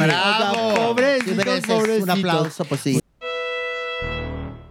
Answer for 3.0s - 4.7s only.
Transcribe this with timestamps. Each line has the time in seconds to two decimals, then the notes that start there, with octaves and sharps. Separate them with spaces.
3.23 B4 E5
4.02 D#1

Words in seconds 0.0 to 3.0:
¡Bravo! Pobrecitos, pobrecitos. un aplauso, pues sí.